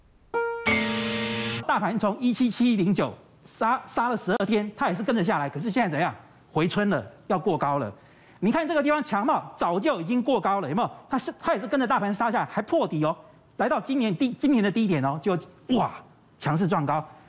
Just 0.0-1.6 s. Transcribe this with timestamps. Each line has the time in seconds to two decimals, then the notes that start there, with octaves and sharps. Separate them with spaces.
0.34 A#4
0.67 A#2 G#3 A3 D5 C7 C#7